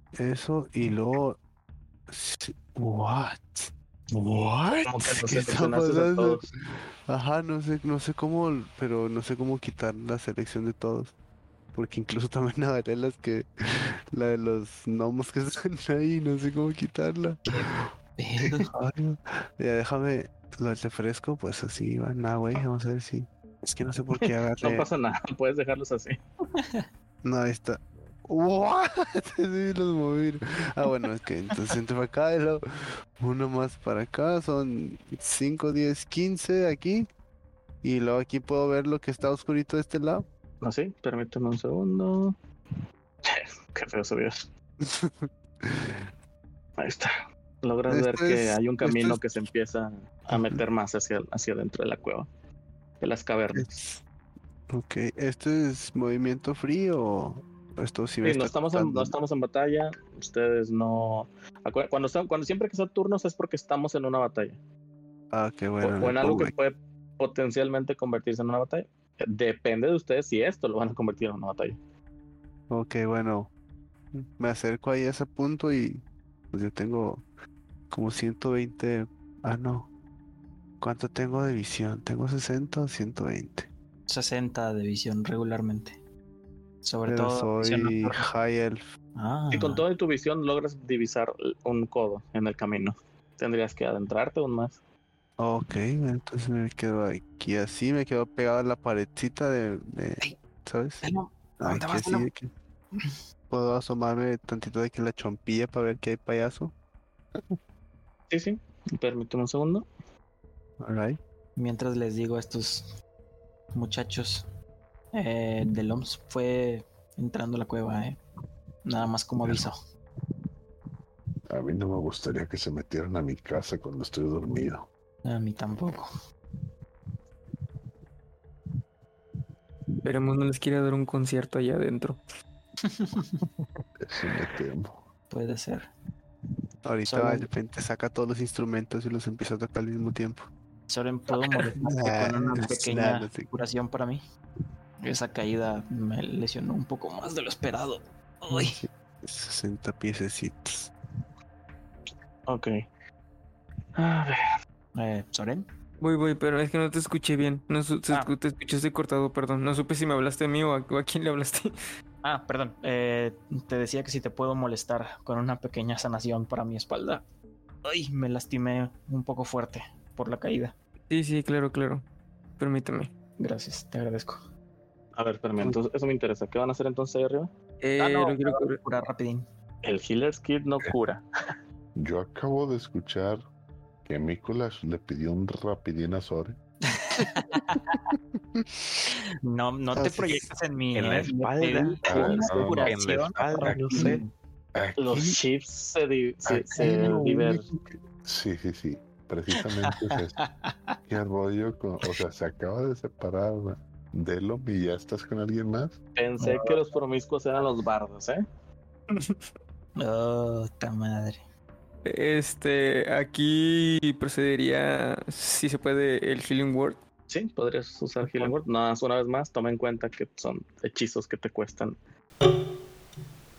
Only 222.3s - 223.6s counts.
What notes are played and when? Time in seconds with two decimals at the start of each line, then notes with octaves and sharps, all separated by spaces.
222.41 C#3 F#4 G4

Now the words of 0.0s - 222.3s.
Eso y luego. What? What? Que ¿Qué está pasando? Ajá, no sé, no sé cómo, pero no sé cómo quitar la selección de todos. Porque incluso también agarré las que, la de los gnomos que están ahí, no sé cómo quitarla. Ay. Ya déjame, lo del refresco, pues así va, nada, güey, vamos a ver si. Es que no sé por qué agarré. No pasa nada. Puedes dejarlos así. No, ahí está. ¿What? Sí, los moví. Ah, bueno, es que entonces entre para acá y luego uno más para acá. Son 5, 10, 15 aquí. Y luego aquí puedo ver lo que está oscurito de este lado. Así, permíteme un segundo. Qué feo vio. Ahí está. Logras ver que es- hay un camino es- que se empieza a meter más hacia, hacia adentro de la cueva, de las cavernas. Ok, ¿esto es movimiento frío o esto sí Sí, no, estamos en, no estamos en batalla. Ustedes no. Cuando, cuando siempre que son turnos es porque estamos en una batalla. Ah, qué bueno. o, en algo que puede potencialmente convertirse en una batalla. Depende de ustedes si esto lo van a convertir en una batalla. Ok, bueno. Me acerco ahí a ese punto y pues yo tengo como 120. Ah, no. ¿Cuánto tengo de visión? ¿Tengo 60 o 120? 60 de visión regularmente. Sobre Pero todo. soy. High Elf. Ah, Y con toda tu visión logras divisar un codo en el camino. Tendrías que adentrarte aún más. Ok, entonces me quedo aquí así, me quedo pegado a la paredcita de, de-. ¿sabes? Telmo, ¿dónde Aquí vas, así Telmo? de que puedo asomarme tantito de aquí en la chompilla para ver qué hay payaso. Sí, sí. Permíteme un segundo. Alright. Mientras les digo a estos muchachos, eh, del OMS fue entrando a la cueva, eh. Nada más como aviso. A mí no me gustaría que se metieran a mi casa cuando estoy dormido. A mí tampoco. Esperemos no les quiera dar un concierto allá adentro. Eso me temo. Puede ser. Ahorita Solo- de repente saca todos los instrumentos y los empieza a tocar al mismo tiempo. Soren, ¿puedo molestarte con una pequeña curación para mí? Esa caída me lesionó un poco más de lo esperado. Uy. 60 piececitos. Ok. A ver. Eh, ¿Soren? Voy, voy, pero es que no te escuché bien. No Ah. te escuchaste cortado, perdón. No supe si me hablaste a mí o a, o a quién le hablaste. Ah, perdón. Eh, te decía que si te puedo molestar con una pequeña sanación para mi espalda. Ay, me lastimé un poco fuerte por la caída. Sí, sí, claro, claro. Permíteme. Gracias, te agradezco. A ver, espérame. Entonces, eso me interesa. ¿Qué van a hacer entonces ahí arriba? Eh, Ah, no, lo quiero. Curar rapidín. El Healer's Kit no cura. Yo acabo de escuchar que Mikolash le pidió un rapidín a Sore. No, no te proyectes en mí. En la espalda. Ah, no, no, curación en la espalda, no sé. Aquí- Los chips se, di- se, se lo Sí, sí, sí. Precisamente es eso. Qué rollo con. O sea, se acaba de separar Delom y ya estás con alguien más. Pensé que los promiscuos eran los bardos, ¿eh? Oh, ta madre. Este, aquí procedería, si se puede, el Healing Word. Sí, podrías usar Healing Word. Nada más, una vez más, toma en cuenta que son hechizos que te cuestan